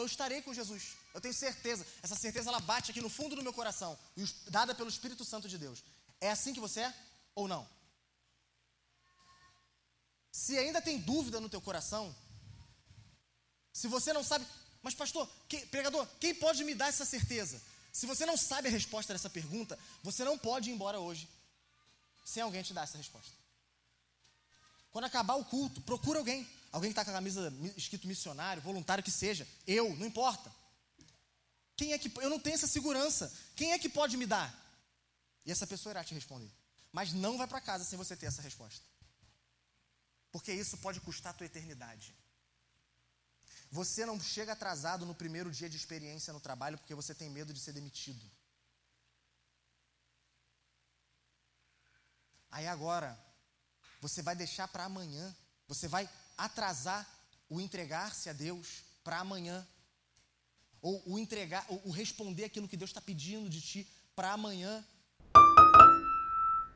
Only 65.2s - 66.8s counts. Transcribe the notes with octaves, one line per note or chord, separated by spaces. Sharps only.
D6
D#6
D#6
E6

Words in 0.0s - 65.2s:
estarei com Jesus. Eu tenho certeza. Essa certeza ela bate aqui no fundo do meu coração, dada pelo Espírito Santo de Deus. É assim que você é ou não? Se ainda tem dúvida no teu coração, se você não sabe, mas pastor, que, pregador, quem pode me dar essa certeza? Se você não sabe a resposta dessa pergunta, você não pode ir embora hoje sem alguém te dar essa resposta. Quando acabar o culto, procura alguém. Alguém que está com a camisa escrito missionário, voluntário que seja. Eu, não importa. Quem é que. Eu não tenho essa segurança. Quem é que pode me dar? E essa pessoa irá te responder. Mas não vai para casa sem você ter essa resposta. Porque isso pode custar a tua eternidade. Você não chega atrasado no primeiro dia de experiência no trabalho porque você tem medo de ser demitido. Aí agora, você vai deixar para amanhã, você vai atrasar o entregar-se a Deus para amanhã, ou o entregar, ou o responder aquilo que Deus está pedindo de ti para amanhã,